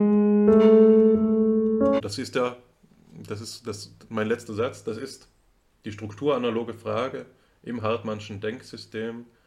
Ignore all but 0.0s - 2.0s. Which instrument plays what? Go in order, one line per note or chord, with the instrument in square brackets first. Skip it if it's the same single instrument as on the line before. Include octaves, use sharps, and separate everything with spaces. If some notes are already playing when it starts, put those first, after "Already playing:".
Already playing: [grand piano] G#3
A3
A3
C#4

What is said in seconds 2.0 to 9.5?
Das ist ja, das ist das, mein letzter Satz, das ist die strukturanaloge Frage im Hartmannschen Denksystem,